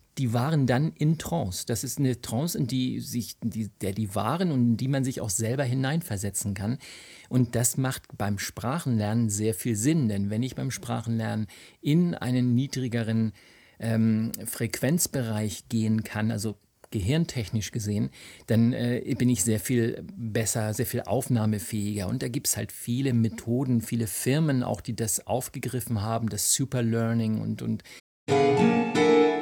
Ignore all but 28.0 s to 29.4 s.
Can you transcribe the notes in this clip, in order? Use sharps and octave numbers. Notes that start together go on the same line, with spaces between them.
B2 D3 G#4 B4 F5 F#5
A#3 C#4 A5
D4 E4 A4 A#4 F#5 G#5